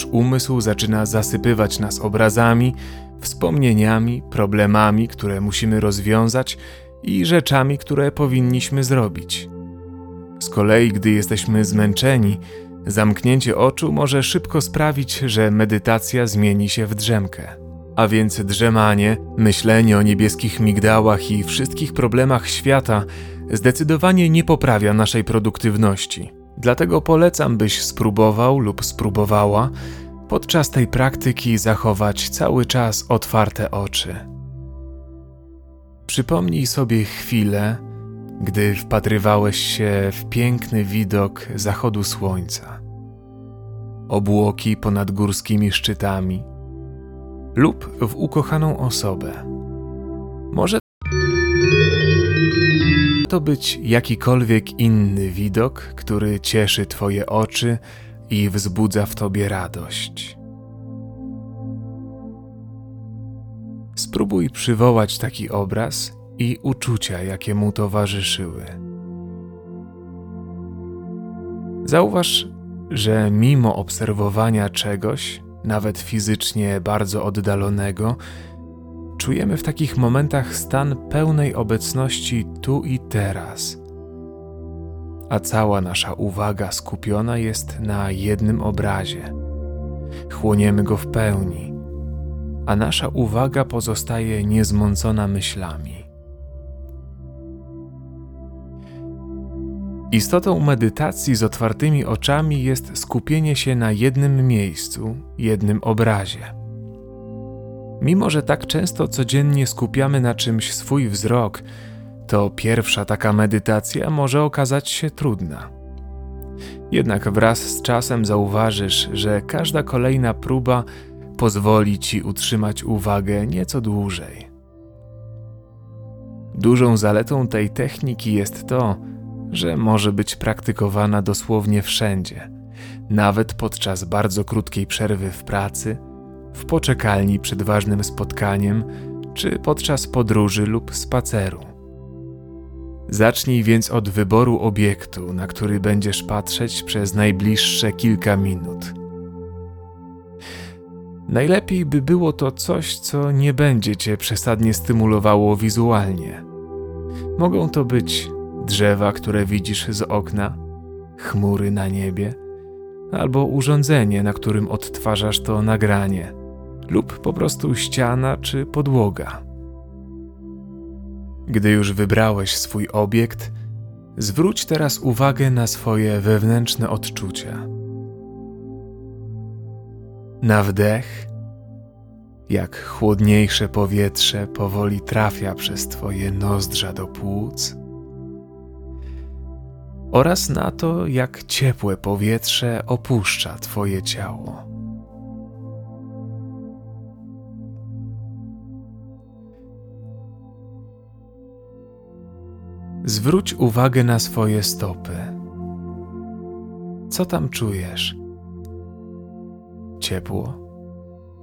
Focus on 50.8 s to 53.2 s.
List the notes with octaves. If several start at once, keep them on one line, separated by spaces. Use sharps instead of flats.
D#2 D3
F#4
F4
D#2 D3
F#2 D#3 F#4
G#4
A4
F#2 D#3 A4
G4
F4
G2 D#3
E4
G2 D#3 F4
E4
D#4
E2 C#3 E3 D4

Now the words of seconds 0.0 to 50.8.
umysł zaczyna zasypywać nas obrazami, wspomnieniami, problemami, które musimy rozwiązać i rzeczami, które powinniśmy zrobić. Z kolei, gdy jesteśmy zmęczeni, zamknięcie oczu może szybko sprawić, że medytacja zmieni się w drzemkę. A więc drzemanie, myślenie o niebieskich migdałach i wszystkich problemach świata zdecydowanie nie poprawia naszej produktywności. Dlatego polecam, byś spróbował lub spróbowała podczas tej praktyki zachować cały czas otwarte oczy. Przypomnij sobie chwilę, gdy wpatrywałeś się w piękny widok zachodu słońca, obłoki ponad górskimi szczytami lub w ukochaną osobę. Może